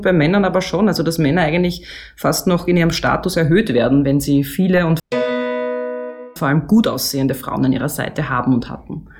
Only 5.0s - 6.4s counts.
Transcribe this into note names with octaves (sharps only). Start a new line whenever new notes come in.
B3 D#4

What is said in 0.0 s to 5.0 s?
und bei Männern aber schon? Also dass Männer eigentlich fast noch in ihrem Status erhöht werden, wenn sie viele und